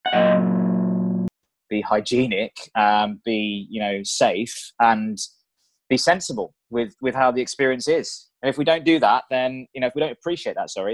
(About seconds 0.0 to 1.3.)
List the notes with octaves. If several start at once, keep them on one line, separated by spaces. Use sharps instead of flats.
F#5
A#2 F#3 A#3 D#5 G5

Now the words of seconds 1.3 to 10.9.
be hygienic, um, be you know safe, and be sensible with with how the experience is. And if we don't do that, then you know if we don't appreciate that, sorry,